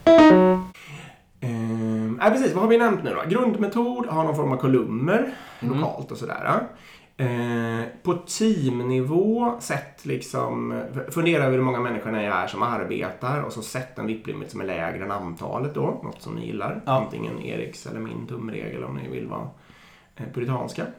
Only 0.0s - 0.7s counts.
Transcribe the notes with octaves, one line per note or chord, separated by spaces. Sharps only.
E4
D#4
F#3